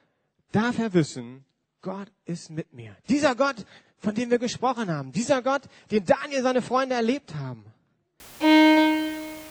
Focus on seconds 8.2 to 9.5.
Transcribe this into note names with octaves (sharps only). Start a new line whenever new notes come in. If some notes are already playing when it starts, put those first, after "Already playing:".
D#4